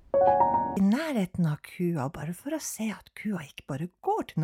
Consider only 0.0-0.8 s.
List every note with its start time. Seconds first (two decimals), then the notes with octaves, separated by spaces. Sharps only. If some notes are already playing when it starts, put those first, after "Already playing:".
0.14 C#5
0.21 F#5
0.27 G#5
0.40 A#5
0.54 A#5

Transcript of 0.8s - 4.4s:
i nærheten av kua bare for å se at kua ikke bare går til